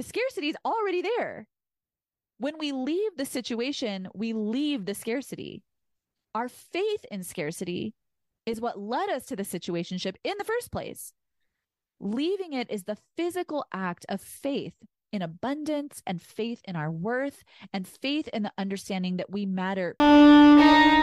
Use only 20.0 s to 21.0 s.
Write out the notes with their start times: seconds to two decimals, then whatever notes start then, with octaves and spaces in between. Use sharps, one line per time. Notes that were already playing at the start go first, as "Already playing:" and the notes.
Already playing: D4
20.59 D#4